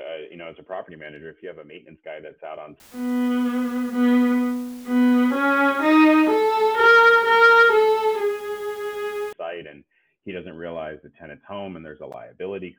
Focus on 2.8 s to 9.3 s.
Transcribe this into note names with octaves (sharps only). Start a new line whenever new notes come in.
B3
B3
B3
C#4
D#4
A4
A#4
A#4
A4
G#4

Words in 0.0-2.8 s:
uh, you know, as a property manager, if you have a maintenance guy that's out on